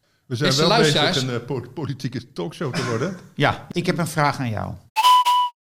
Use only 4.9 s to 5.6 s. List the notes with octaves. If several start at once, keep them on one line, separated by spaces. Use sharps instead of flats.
A5
B5
B5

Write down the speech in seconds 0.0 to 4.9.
We zijn Beste wel bezig een eh, po- politieke talkshow te worden. Ja, ik heb een vraag aan jou.